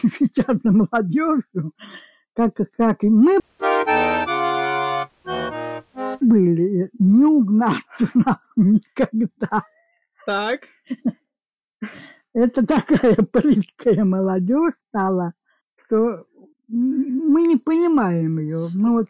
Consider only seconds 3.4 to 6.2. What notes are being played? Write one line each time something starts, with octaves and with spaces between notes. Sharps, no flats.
D#4 F4 G4 A#4
E2 D#4 A4 G5 A5
C#3 F4 F#5 D6
D#2 E3 F#4 G6
A#2 D#4
G#3 C4